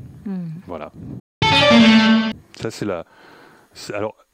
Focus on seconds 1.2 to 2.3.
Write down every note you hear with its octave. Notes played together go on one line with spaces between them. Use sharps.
A4
C#4
D5
A#3
A3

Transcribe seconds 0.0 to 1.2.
Hmm. Voilà.